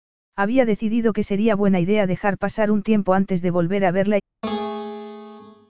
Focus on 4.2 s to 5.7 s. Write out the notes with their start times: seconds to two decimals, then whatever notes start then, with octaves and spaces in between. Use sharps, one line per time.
4.43 A3 G#4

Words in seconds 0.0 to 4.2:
Había decidido que sería buena idea dejar pasar un tiempo antes de volver a verla